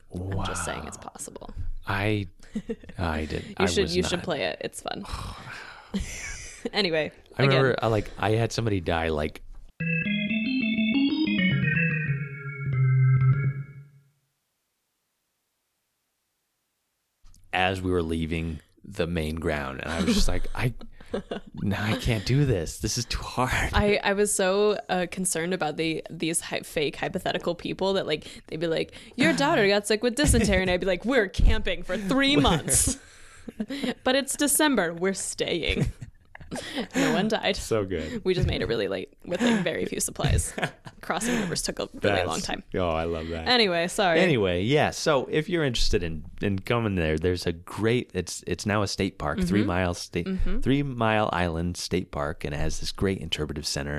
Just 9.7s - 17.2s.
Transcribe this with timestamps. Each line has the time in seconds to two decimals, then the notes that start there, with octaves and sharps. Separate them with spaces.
9.80 E3
10.05 G#3
10.30 A3
10.46 C4
10.62 A3
10.78 A3
10.94 C#4
11.10 D#4
11.27 G#3
11.39 F#3
11.51 C#3
11.63 D#3
11.75 E3
11.91 D#3
12.08 C#3
12.73 C3
13.21 C3
13.33 C#3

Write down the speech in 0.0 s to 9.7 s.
I'm just saying it's possible. I I did. You I should you should play it. It's fun. anyway, I again, remember, I, like, I had somebody die like